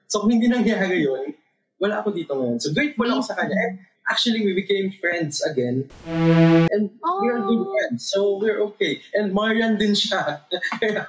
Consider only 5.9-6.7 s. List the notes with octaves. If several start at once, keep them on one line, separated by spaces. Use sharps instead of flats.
E3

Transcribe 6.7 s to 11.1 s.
And we are good Oh. friends. So, we're okay. And Marian din siya.